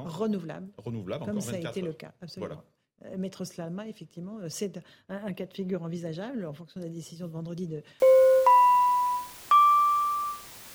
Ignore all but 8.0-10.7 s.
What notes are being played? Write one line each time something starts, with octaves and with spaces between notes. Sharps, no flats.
C5
B5
D6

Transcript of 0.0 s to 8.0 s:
Renouvelables. Renouvelables, Comme encore ça 24 a été heures. le cas, absolument. Voilà. Euh, Maître Slalma, effectivement, euh, c'est un, un, cas de figure envisageable en fonction de la décision de vendredi de